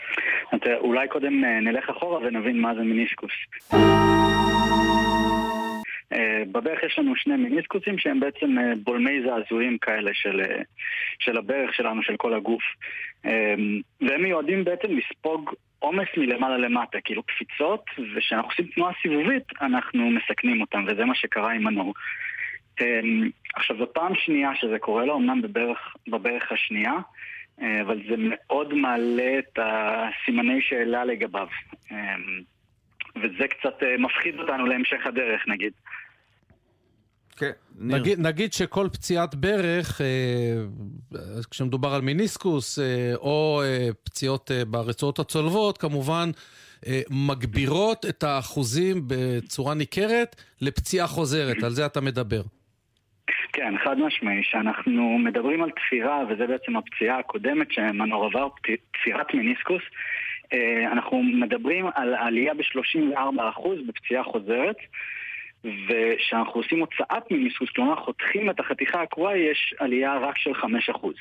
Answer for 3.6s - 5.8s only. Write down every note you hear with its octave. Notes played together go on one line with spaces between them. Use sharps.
G#1 G#3 A3 E4 G4 A#5 D#6 F7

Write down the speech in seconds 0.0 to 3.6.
אולי קודם אה, נלך אחורה ונבין מה זה מיניסקוס.